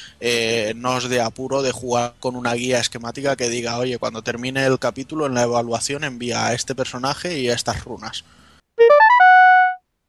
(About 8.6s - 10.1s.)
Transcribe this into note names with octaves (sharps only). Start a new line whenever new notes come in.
A#4
D5
A5
B5
F#5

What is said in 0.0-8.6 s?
eh, no os dé apuro de jugar con una guía esquemática que diga, oye, cuando termine el capítulo en la evaluación envía a este personaje y a estas runas.